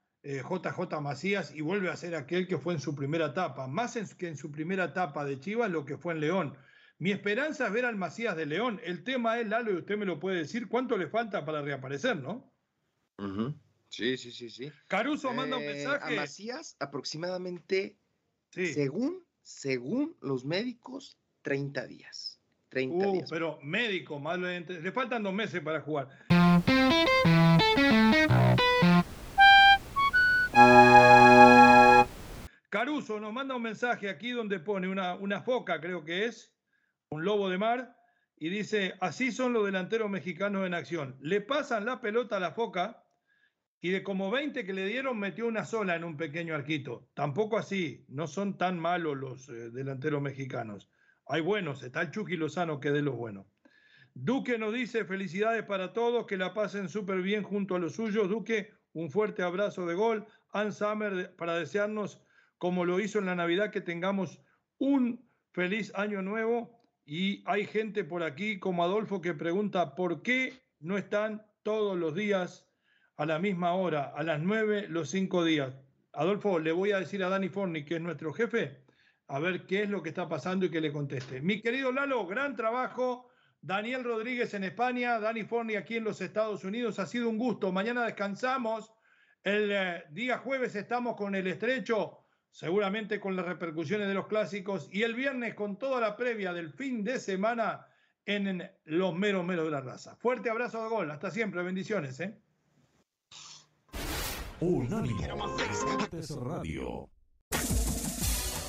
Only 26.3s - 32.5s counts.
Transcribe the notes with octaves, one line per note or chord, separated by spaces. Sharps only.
F3
C4
E4
C5
E3
A4
C#4
A3
D#4
B1
B4
F3
G5
C#6
F#6
B2 G#5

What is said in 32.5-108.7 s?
Caruso nos manda un mensaje aquí donde pone una, una foca, creo que es, un lobo de mar, y dice, así son los delanteros mexicanos en acción. Le pasan la pelota a la foca y de como 20 que le dieron metió una sola en un pequeño arquito. Tampoco así, no son tan malos los eh, delanteros mexicanos. Hay buenos, está el Chucky Lozano que de los buenos. Duque nos dice felicidades para todos, que la pasen súper bien junto a los suyos. Duque, un fuerte abrazo de gol. Ann Summer para desearnos, como lo hizo en la Navidad, que tengamos un feliz año nuevo. Y hay gente por aquí como Adolfo que pregunta por qué no están todos los días a la misma hora, a las nueve, los cinco días. Adolfo, le voy a decir a Dani Forni, que es nuestro jefe, a ver qué es lo que está pasando y que le conteste. Mi querido Lalo, gran trabajo. Daniel Rodríguez en España, Dani Forni aquí en los Estados Unidos. Ha sido un gusto. Mañana descansamos. El eh, día jueves estamos con el estrecho, seguramente con las repercusiones de los clásicos. Y el viernes con toda la previa del fin de semana en los meros meros de la raza. Fuerte abrazo de gol. Hasta siempre. Bendiciones. ¿eh? Radio.